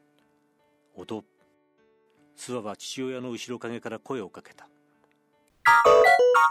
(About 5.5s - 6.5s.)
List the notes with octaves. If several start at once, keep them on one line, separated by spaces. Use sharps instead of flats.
A#5 D6 D#6 F6 G#6 B6
A4 B4 D5 E5 C#6 D#6
C#5 F5 F#5 B6
B4
A#5 C#6 D#6 F6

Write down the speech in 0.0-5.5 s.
音諏訪は父親の後ろ陰から声をかけた